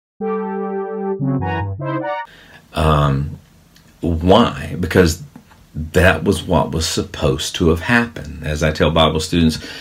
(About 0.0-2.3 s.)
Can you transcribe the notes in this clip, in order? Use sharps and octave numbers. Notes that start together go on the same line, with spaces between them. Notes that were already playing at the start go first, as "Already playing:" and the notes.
G3 G4 A4
C#3 F#3 C4
F#2 E3 F#4 B4 G#5 A#5
G2
C#3 D#4 E4 C5
D5 F#5 A#5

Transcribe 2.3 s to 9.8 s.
um, why? Because that was what was supposed to have happened. As I tell Bible students,